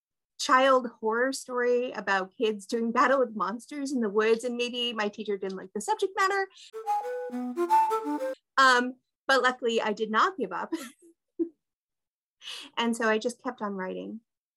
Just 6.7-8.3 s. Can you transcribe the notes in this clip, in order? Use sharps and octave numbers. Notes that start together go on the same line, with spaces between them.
A4
G#5
B4
B3
F4
A5
A4
D4
C5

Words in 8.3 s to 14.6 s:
Um, but luckily, I did not give up. and so I just kept on writing.